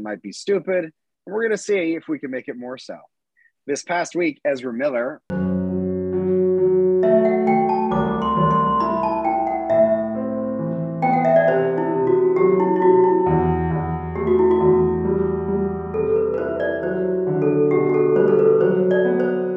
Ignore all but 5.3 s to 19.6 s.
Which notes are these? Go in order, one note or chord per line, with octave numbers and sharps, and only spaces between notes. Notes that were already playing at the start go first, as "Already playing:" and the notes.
Already playing: F#2 C5
F#3
F#3
F#3
A3 E5
F#5
A3 G5
A5
C2 D6
C6
C2
C6
E4 B5
A5
E4 G5
F#5
A2 E5
C4
E3
B3 G5
F#5
E5
D5
C3 C5
E4
C3
F#4
F#3 G4
E4
E4
C3 F#4
E4
E2
E2
A3 G4
F#4
E4
F#4
E2
G3
G3
C3 A4
B4
B4
E4 C5
D5
F#3 C5
D3
A4
B2 G4
G4
A4
G3 C5
A4
B4
F#3 C5
D5
B3
C5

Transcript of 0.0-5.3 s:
might be stupid. And we're going to see if we can make it more so. This past week, Ezra Miller,